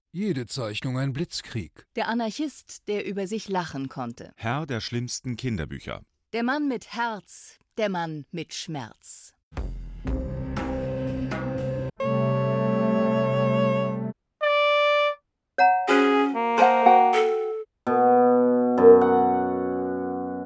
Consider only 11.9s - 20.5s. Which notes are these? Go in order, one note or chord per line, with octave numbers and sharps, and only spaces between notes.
C3 G3 A3 C#5
D5
C#5 F#5 A#5
C#4 F#4 G#4 C5
A#3
A#4 C5 D#5 F#5 G#5 A5 C6
F#4 F#5 G5
A4
B2
F#2
F#5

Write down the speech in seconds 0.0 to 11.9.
Jede Zeichnung ein Blitzkrieg. Der Anarchist, der über sich lachen konnte. Herr der schlimmsten Kinderbücher. Der Mann mit Herz, der Mann mit Schmerz.